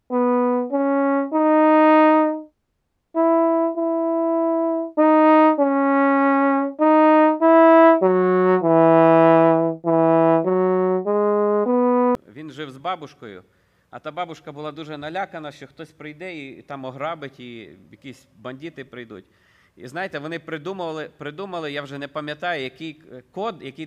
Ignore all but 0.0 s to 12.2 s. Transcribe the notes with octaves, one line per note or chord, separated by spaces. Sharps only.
B3
C#4
D#4
E4
E4
D#4
C#4
D#4
E4
F#3
E3
E3
F#3
G#3
B3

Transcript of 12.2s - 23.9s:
він жив з бабушкою. А та бабушка була дуже налякана, що хтось прийде і там ограбить, і якісь бандити прийдуть. І знаєте, вони придумали, придумали, я вже не пам'ятаю, який код, який